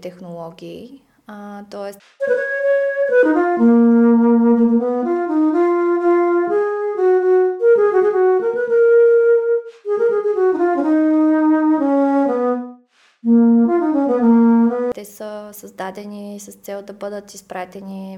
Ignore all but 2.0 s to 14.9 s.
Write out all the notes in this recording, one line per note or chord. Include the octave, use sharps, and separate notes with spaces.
C#5
B4
C#5
C#5
C#5
B4
D#4
F4
A#3
A#3
A#3
B3
F4
D#4
F4
F4
G#4
F#4
F#4
A#4
G#4
F#4
G#4
F#4
A#4
B4
A#4
G#4
A#4
G#4
G#4
F#4
D#4
F4
C#4
D#4
C#4
B3
A#3
F4
D#4
C#4
B3
A#3
B3